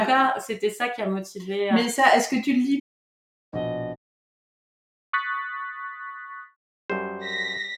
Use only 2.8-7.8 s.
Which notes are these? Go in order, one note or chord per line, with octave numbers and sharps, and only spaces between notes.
A#1 B2 D#5
C#6 D#6 F#6 A6 B6
F#2 G3 C5
A#6 B6